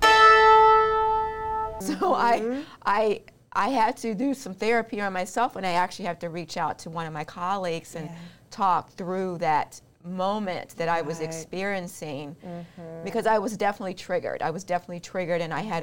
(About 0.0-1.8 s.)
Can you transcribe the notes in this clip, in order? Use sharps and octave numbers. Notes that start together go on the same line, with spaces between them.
A4 E5